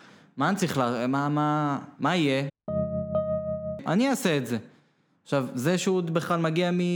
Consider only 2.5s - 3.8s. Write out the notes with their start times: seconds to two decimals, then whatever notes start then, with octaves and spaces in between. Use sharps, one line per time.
2.68 F2 C#3 F3 G#3 D#5
3.15 D#5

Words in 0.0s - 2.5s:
מה אני צריך, לה... מה, מה, מה יהיה?